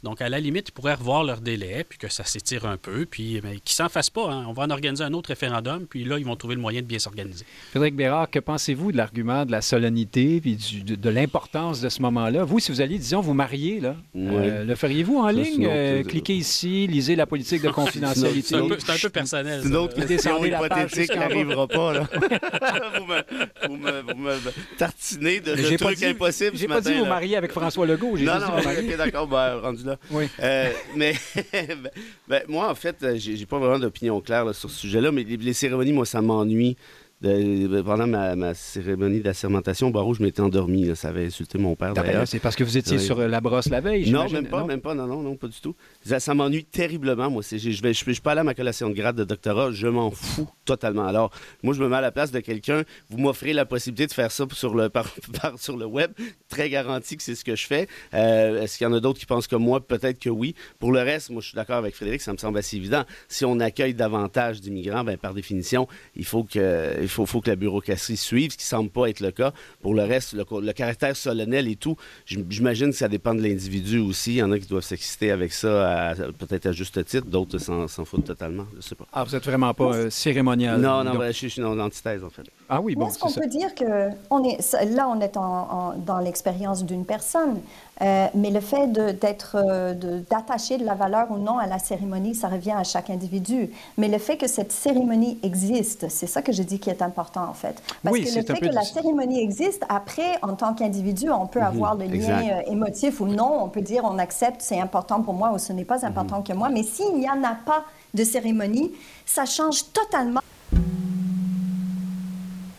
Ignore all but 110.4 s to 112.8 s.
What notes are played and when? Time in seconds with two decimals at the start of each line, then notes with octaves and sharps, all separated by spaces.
110.72 E3 F#3